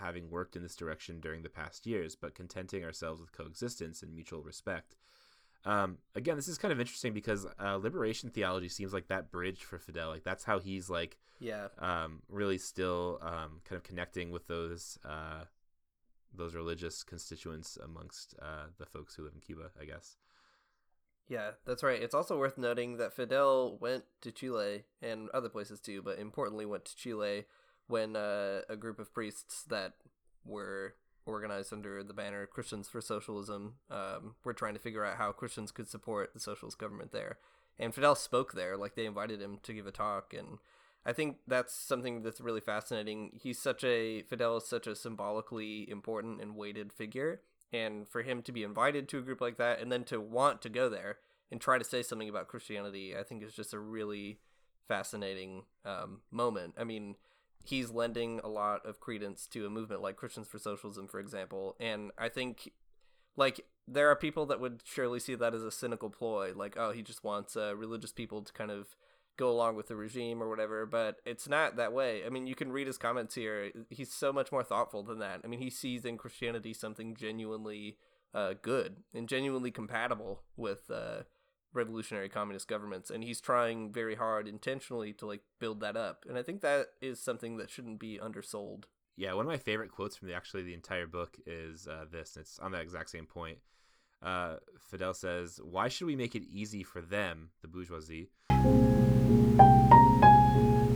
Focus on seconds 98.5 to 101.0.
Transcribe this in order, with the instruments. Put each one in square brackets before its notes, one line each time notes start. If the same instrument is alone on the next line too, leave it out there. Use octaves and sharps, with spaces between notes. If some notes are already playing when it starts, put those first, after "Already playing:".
Already playing: [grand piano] C2 [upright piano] G#5
[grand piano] A#2 G#3 C4
C2
A#2 G#3 C4
[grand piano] C2 [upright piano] G5
[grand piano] A#2 G#3 C4 [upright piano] A#5
[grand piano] C2 [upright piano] G#5
[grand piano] A#2 G#3 C4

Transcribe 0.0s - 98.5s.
having worked in this direction during the past years, but contenting ourselves with coexistence and mutual respect. Um, again, this is kind of interesting because uh, liberation theology seems like that bridge for Fidel. Like that's how he's like, Yeah. um, really still um, kind of connecting with those uh, those religious constituents amongst uh, the folks who live in Cuba. I guess. Yeah, that's right. It's also worth noting that Fidel went to Chile and other places too, but importantly went to Chile when uh, a group of priests that were organized under the banner of Christians for Socialism um, were trying to figure out how Christians could support the socialist government there. And Fidel spoke there, like they invited him to give a talk, and I think that's something that's really fascinating. He's such a Fidel is such a symbolically important and weighted figure, and for him to be invited to a group like that and then to want to go there and try to say something about Christianity, I think is just a really fascinating um, moment. I mean, he's lending a lot of credence to a movement like Christians for Socialism, for example, and I think like there are people that would surely see that as a cynical ploy, like oh he just wants uh, religious people to kind of go along with the regime or whatever, but it's not that way. I mean, you can read his comments here. He's so much more thoughtful than that. I mean, he sees in Christianity something genuinely uh, good and genuinely compatible with uh, revolutionary communist governments, and he's trying very hard intentionally to like build that up. And I think that is something that shouldn't be undersold. Yeah, one of my favorite quotes from the actually the entire book is uh, this. It's on that exact same point. Uh, Fidel says, "Why should we make it easy for them, the bourgeoisie,